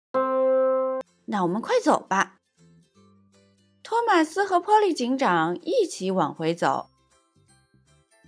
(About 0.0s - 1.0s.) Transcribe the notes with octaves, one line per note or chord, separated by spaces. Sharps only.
C4